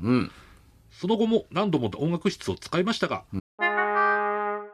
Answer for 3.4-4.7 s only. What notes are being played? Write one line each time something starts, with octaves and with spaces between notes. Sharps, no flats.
G#3 F4
F#4
G4